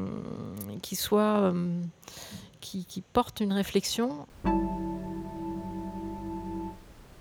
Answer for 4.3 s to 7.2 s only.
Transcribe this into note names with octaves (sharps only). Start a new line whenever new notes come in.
G1 F#3 G3 E4 A5